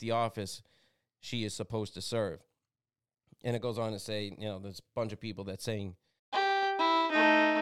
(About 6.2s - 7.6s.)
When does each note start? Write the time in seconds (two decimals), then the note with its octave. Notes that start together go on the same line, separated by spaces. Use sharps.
6.33 G4
6.79 E4
7.11 A3 D#4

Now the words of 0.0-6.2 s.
the office she is supposed to serve." And it goes on to say, you know, there's a bunch of people that saying